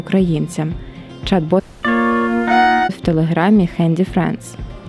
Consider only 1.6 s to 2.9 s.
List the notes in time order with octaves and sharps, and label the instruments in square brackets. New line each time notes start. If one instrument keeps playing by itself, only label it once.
[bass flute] A#3 [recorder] F4 [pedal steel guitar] C#5 D5
[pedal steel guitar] D#4 [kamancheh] F#5